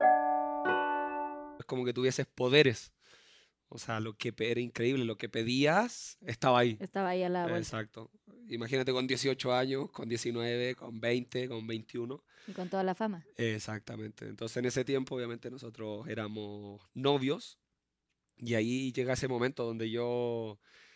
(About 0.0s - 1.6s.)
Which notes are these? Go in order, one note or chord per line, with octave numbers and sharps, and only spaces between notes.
D4 D5 D#5 F#5
F#4 B4 A5